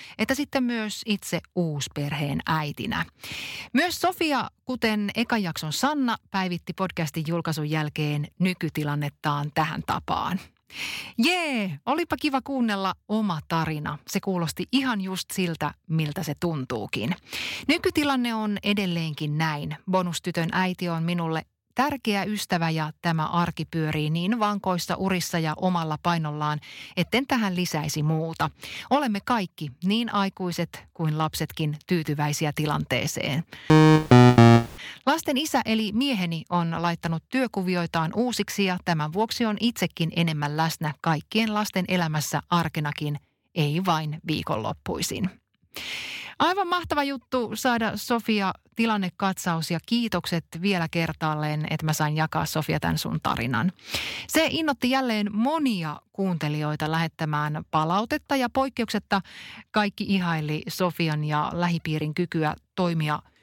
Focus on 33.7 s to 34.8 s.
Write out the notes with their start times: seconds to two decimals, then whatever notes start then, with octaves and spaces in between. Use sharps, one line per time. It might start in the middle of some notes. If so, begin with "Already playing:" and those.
Already playing: D#3
34.11 B2
34.38 A#2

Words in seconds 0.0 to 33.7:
että sitten myös itse uusperheen äitinä. Myös Sofia, kuten ekan jakson Sanna, päivitti podcastin julkaisun jälkeen jälkeen nykytilannettaan tähän tapaan. Jee, olipa kiva kuunnella oma tarina. Se kuulosti ihan just siltä, miltä se tuntuukin. Nykytilanne on edelleenkin näin. Bonustytön äiti on minulle tärkeä ystävä ja tämä arki pyörii niin vankoissa urissa ja omalla painollaan, etten tähän lisäisi muuta. Olemme kaikki, niin aikuiset kuin lapsetkin, tyytyväisiä tilanteeseen.